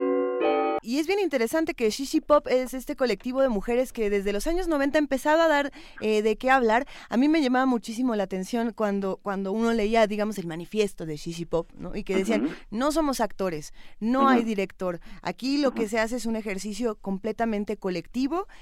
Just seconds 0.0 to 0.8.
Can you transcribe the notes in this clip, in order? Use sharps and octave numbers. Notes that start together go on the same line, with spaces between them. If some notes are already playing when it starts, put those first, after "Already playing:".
Already playing: C#4 F#4 B4
E4 A4 D5 G5